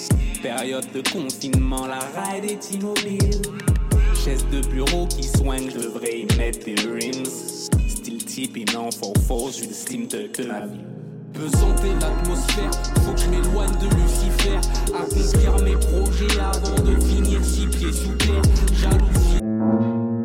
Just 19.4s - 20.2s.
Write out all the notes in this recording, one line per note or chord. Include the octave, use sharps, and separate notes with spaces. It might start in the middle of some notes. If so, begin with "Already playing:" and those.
Already playing: A2
A2
A#2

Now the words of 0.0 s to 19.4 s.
Période de confinement, la ride est immobile. Chaise de bureau qui soigne, je devrais y mettre des rims. Et non for force, je suis le steam de, ma vie. Pesanter l'atmosphère, faut que je m'éloigne de Lucifer. Accomplir mes projets avant de finir six pieds sous terre. Jalousie, un